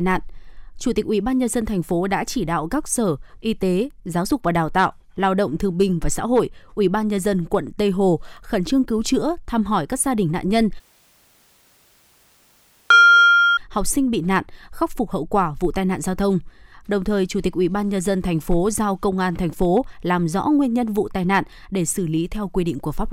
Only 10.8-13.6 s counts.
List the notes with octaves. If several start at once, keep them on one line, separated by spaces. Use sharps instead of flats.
F6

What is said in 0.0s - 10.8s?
nạn. Chủ tịch Ủy ban nhân dân thành phố đã chỉ đạo các sở y tế, giáo dục và đào tạo, Lao động Thương binh và Xã hội, Ủy ban nhân dân quận Tây Hồ khẩn trương cứu chữa, thăm hỏi các gia đình nạn nhân,